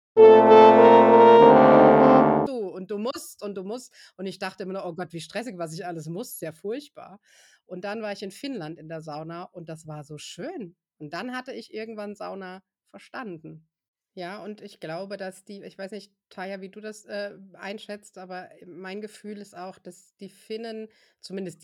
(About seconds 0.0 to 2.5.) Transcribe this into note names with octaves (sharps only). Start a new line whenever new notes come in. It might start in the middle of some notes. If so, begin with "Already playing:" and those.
A#2 A3 C4 A4
A4
A#4
A#4
D#2 D3 A3 C4
D#4
C4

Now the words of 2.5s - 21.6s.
du und du musst und du musst. Und ich dachte immer nur, oh Gott, wie stressig, was ich alles muss. Sehr furchtbar. Und dann war ich in Finnland in der Sauna und das war so schön. Und dann hatte ich irgendwann Sauna verstanden. Ja, und ich glaube, dass die, ich weiß nicht, Taya, wie du das äh, einschätzt, aber mein Gefühl ist auch, dass die Finnen, zumindest